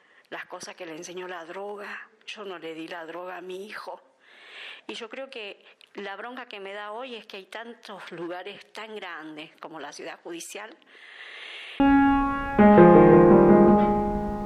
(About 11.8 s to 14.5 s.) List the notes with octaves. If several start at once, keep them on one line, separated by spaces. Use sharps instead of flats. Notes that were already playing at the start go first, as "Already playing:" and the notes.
Already playing: C#4
G#3
F3
D#3
F3
G3
G#3
G#3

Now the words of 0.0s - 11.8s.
las cosas que le enseñó la droga. Yo no le di la droga a mi hijo. Y yo creo que la bronca que me da hoy es que hay tantos lugares tan grandes como la ciudad judicial,